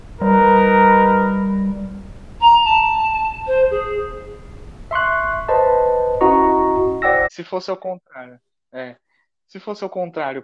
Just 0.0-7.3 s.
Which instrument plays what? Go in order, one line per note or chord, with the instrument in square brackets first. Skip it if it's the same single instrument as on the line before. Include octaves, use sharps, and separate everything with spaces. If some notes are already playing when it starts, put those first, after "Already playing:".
[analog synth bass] G3 [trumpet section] D#4 A#4 B4
[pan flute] A#5
A5
C5
G#4
[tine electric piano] E5 C6 C#6 F#6
B4 C5 D#5 A5
C#4 E4 F#4 D#5 A#5 C#6
C5 D5 F#5 G5 E6 A#6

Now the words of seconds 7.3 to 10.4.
se fosse ao contrário? É. Se fosse ao contrário,